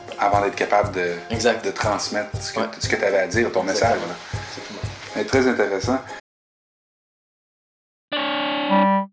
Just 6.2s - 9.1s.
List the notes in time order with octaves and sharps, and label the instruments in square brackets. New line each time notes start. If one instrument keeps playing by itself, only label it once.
[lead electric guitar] D4 C#5
[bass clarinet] G3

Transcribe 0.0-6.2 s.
avant d'être capable de, de transmettre ce que, tu avais à dire, ton message. C'est très intéressant.